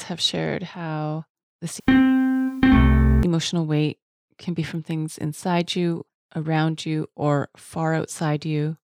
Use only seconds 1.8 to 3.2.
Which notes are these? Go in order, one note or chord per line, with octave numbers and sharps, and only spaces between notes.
C4
C4
C2 C3 A3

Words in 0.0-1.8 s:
have shared how this